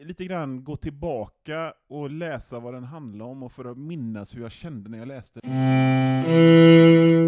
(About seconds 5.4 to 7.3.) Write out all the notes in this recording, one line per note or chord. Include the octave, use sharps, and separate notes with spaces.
C3
E3